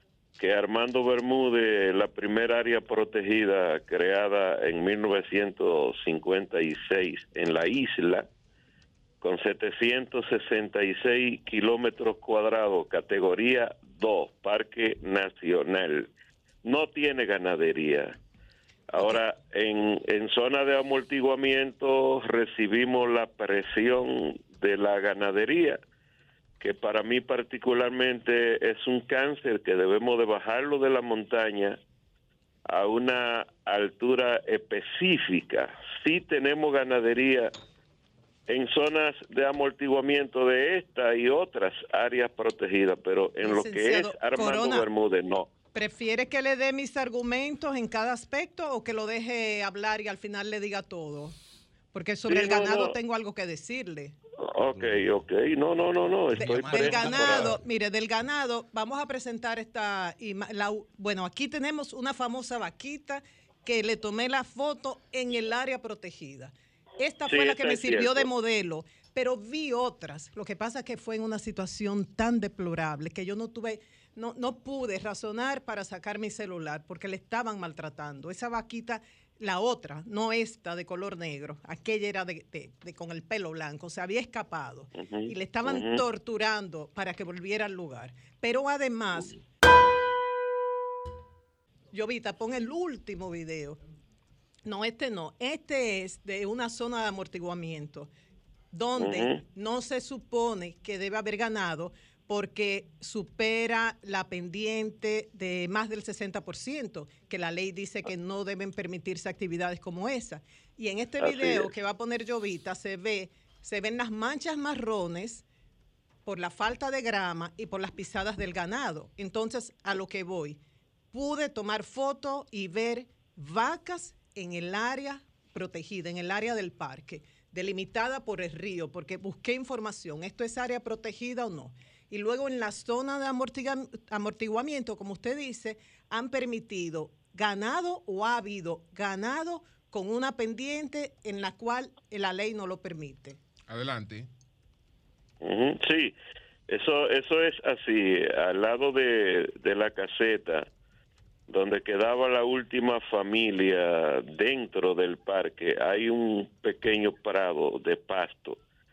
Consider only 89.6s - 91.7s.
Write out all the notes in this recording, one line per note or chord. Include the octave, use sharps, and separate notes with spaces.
B4 B5 G6